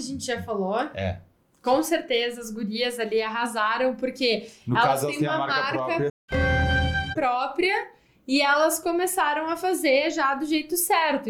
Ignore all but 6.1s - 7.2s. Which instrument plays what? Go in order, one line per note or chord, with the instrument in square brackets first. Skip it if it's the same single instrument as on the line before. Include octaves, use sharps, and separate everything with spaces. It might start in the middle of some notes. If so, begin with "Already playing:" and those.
[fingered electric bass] F1 D#2 [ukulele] C#4 C5 [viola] G5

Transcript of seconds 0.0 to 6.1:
a gente já falou, é, com certeza as gurias ali arrasaram, porque no elas caso têm uma marca, própria.